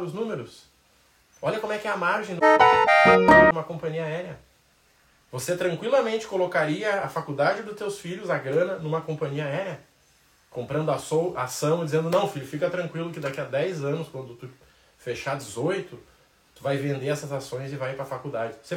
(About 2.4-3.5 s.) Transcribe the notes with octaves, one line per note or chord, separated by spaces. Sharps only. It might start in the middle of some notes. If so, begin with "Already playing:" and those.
D#4 A4 D#5
A4 B4 F#5 A#5 B5
A5
D#5 F5 G5
F#3 A#4 D#6
D2 D#4 D#5